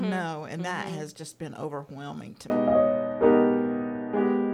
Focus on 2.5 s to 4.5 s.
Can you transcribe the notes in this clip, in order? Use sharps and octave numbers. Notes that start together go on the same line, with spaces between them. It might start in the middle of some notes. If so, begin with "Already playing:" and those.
Already playing: B2 G#3 B3 D#4 G4 D#5
D#5
C#5
B2 G#3 B3 D#4 G4 A#4
G#3 B3 G4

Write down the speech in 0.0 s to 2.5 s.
mm-hmm. know, and that mm-hmm. has just been overwhelming to